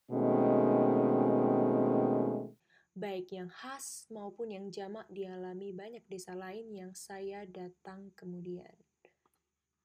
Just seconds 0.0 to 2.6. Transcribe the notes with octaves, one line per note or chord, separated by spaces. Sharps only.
B2 D#3 G#3 A3 C4 C#4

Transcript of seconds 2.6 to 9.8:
Baik yang khas maupun yang jamak dialami banyak desa lain yang saya datang kemudian.